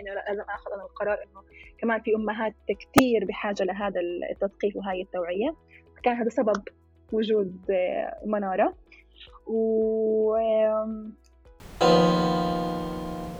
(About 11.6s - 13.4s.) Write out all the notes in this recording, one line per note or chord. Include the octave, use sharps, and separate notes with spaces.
D#2 F3 B3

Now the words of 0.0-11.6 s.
إنه لا، لازم آخذ أنا القرار إنه كمان في أمهات كثير بحاجة لهذا التثقيف وهاي التوعية. كان هذا سبب وجود آه، منارة. و آه،